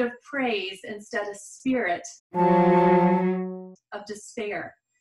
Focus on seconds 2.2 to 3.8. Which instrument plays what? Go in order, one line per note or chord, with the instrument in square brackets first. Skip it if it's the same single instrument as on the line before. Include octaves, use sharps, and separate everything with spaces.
[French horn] F3 [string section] F#3 [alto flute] A5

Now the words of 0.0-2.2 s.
of praise instead of spirit